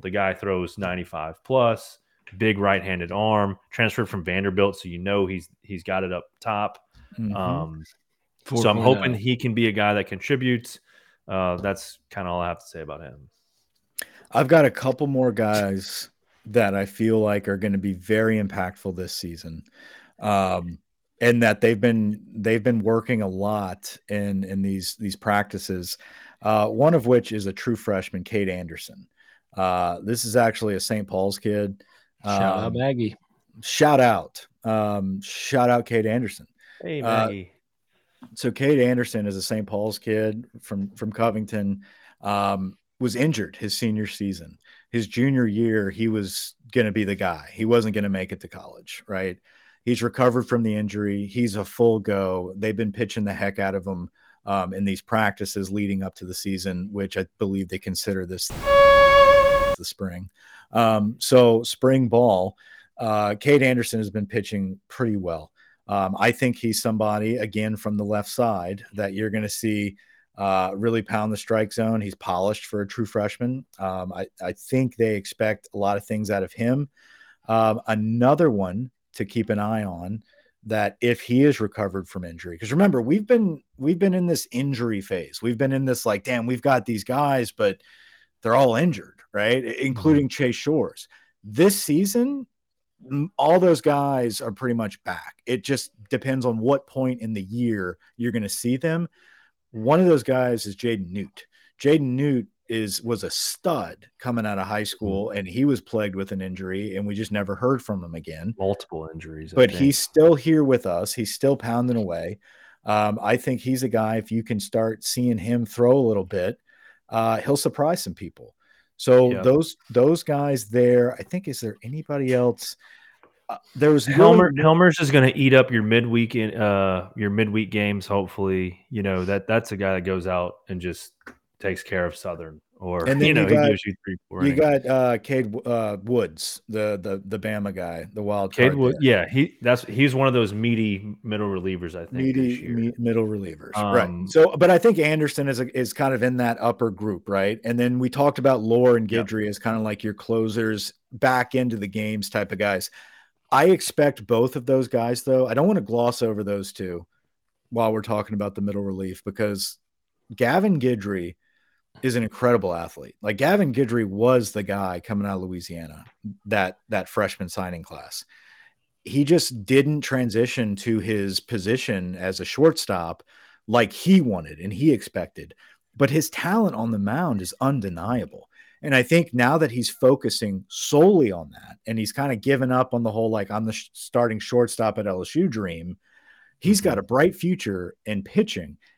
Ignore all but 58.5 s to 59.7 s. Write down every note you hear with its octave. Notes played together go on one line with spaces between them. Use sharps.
C#5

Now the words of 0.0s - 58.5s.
The guy throws 95 plus, big right-handed arm, transferred from Vanderbilt, so you know he's he's got it up top. Mhm. Um, so I'm 4.0. hoping he can be a guy that contributes. Uh, that's kind of all I have to say about him. I've got a couple more guys that I feel like are going to be very impactful this season. Um, and that they've been they've been working a lot in in these these practices. Uh, one of which is a true freshman, Kade Anderson. Uh, this is actually a St. Paul's kid. Shout out Um, Maggie. shout out, um, shout out, Kade Anderson. Hey, Uh, so Kade Anderson is a St. Paul's kid from from Covington. Um, was injured his senior season. His junior year, he was going to be the guy. He wasn't going to make it to college, right? He's recovered from the injury. He's a full go. They've been pitching the heck out of him um, in these practices leading up to the season, which I believe they consider this